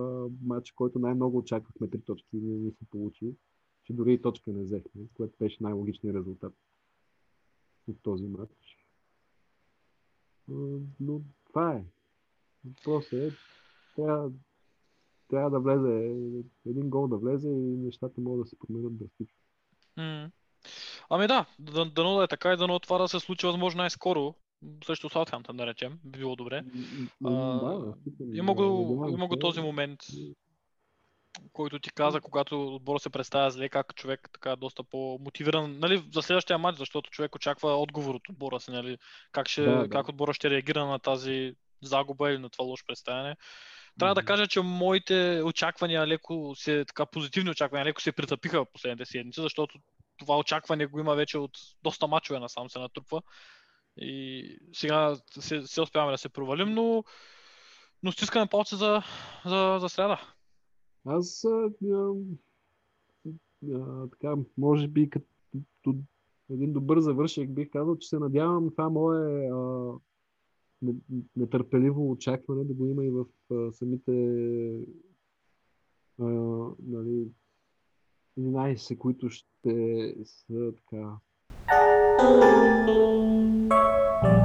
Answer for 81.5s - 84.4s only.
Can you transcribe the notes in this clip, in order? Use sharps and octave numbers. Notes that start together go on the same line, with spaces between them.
G#4 D5 F#5 A5 A#5
B3 C4 G4 G#4 B4
A3 G4 A#4 G#5 A6
A3
C#5 E5 C#6
A#1 G3 D5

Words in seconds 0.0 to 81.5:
матч, който най-много очаквахме три точки, не ни се получи. Че дори и точка не взехме, което беше най-логичният резултат от този матч. А, но това е. Въпросът е, трябва, трябва да влезе, един гол да влезе и нещата могат да се променят драстично. М. Ами да, да- дано да е така и дано това да се случи възможно най-скоро. Срещу Саутхемптън, да речем, би било добре. А, да, Има го, има го този момент, който ти каза, когато отбора се представя зле, как човек така доста по-мотивиран, нали, за следващия матч, защото човек очаква отговор от отбора си, нали, как, ще, Да, да. как отбора ще реагира на тази загуба или на това лошо представяне. Трябва да кажа, че моите очаквания леко се, така позитивни очаквания леко се притъпиха в последните седмици, защото това очакване го има вече от доста мачове насам се натрупва. И сега се, се успяваме да се провалим, но, но стискаме палци за, за, за сряда. Аз а, а, така, може би като един добър завършек бих казал, че се надявам това мое а, нетърпеливо очакване да го има и в а, самите а, нали, 11, които ще са така